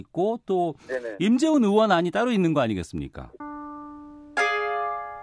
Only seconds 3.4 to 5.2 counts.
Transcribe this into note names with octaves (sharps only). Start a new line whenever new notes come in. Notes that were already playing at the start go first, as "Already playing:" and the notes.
Already playing: D4
G#4 D5 F5 G#5